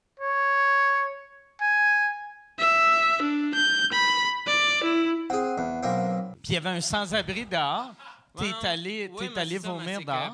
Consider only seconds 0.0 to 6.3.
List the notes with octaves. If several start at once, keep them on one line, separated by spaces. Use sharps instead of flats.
C#5
G#5
E5
D4
G6
B5
D5
E4
C4 G#4 F#5
E2
B1 A#3 C4